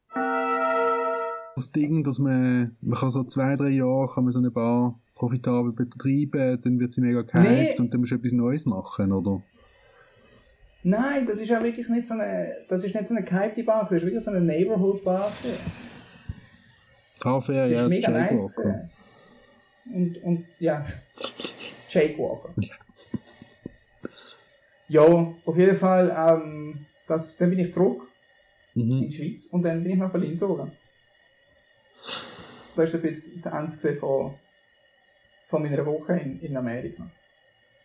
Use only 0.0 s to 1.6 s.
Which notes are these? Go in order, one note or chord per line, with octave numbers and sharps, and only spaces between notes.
C4 A#4 E5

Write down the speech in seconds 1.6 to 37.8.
das Ding, dass man, man kann so zwei, drei Jahre kann man so eine Bar profitabel betreiben, dann wird sie mega gehypt Nee. und dann musst du etwas Neues machen, oder? Nein, das ist ja wirklich nicht so eine, das ist nicht so eine gehypte Bar, das ist wirklich so eine Neighborhood-Bar. gewesen. Ah, fair, Das ja, ist mega nice. Walker. Und, und, ja. Jake Walker. Ja, auf jeden Fall, ähm, das, dann bin ich zurück in Mhm. die Schweiz und dann bin ich nach Berlin gezogen. Das ist ein bisschen das Ende von, von meiner Woche in, in Amerika.